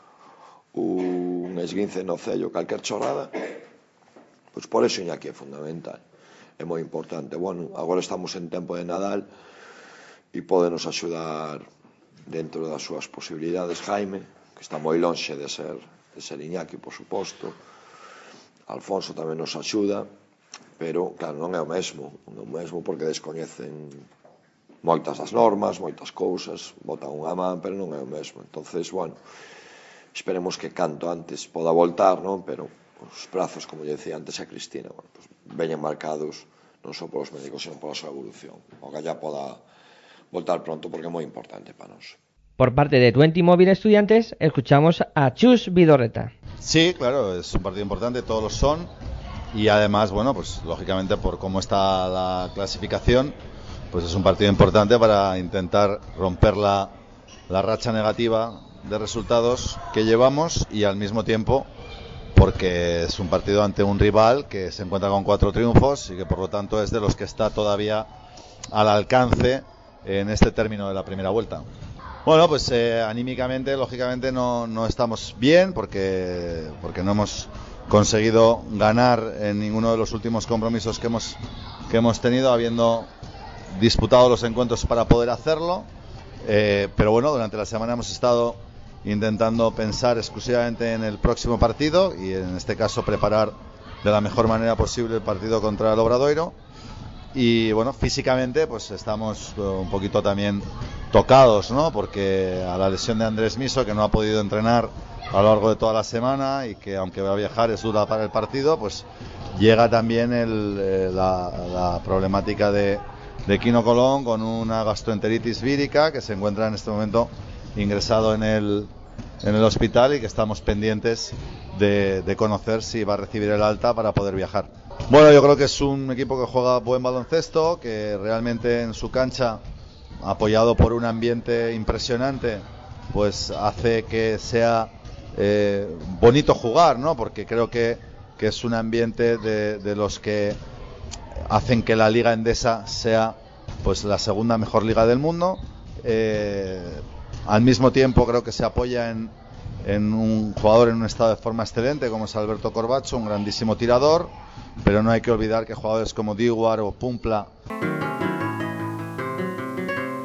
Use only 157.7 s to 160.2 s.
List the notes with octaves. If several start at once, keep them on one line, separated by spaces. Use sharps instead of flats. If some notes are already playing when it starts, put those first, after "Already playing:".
Already playing: A3 C4
D#3 F#3
C3 C#4
D#3 F#3 E4
A2 C#5
E3 D#5
A2
E3
C3 C5
F#3
C3
F#3
C#5
C3 C5